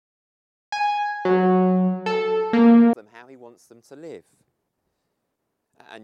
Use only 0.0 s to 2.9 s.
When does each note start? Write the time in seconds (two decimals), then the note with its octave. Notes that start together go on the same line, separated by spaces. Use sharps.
0.72 G#5
1.25 F#3
2.06 A4
2.53 A#3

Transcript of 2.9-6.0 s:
them how He wants them to live. And